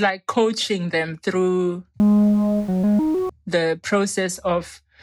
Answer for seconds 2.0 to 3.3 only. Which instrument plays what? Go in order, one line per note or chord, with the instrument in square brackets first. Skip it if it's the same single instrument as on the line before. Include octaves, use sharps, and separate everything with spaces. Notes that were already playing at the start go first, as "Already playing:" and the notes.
Already playing: [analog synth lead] G#3
F#3
G#3
D#4
F#4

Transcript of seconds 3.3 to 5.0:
the process of,